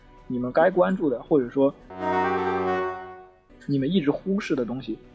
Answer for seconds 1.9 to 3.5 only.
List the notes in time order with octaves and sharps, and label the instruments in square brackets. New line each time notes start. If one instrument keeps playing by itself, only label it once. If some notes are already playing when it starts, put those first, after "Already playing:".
Already playing: [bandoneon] F#2 F#3
D#4
F#4
G4
A4
G4
F#4